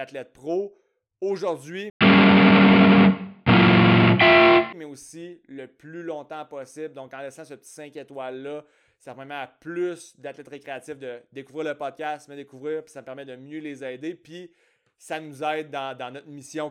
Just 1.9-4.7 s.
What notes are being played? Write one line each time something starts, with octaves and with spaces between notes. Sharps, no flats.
F#3 G3 A#3 C#4 G#4
A#2 F#3 A3 A#3 E4 F4
F4 E5 G5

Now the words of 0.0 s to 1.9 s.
athlète pro aujourd'hui,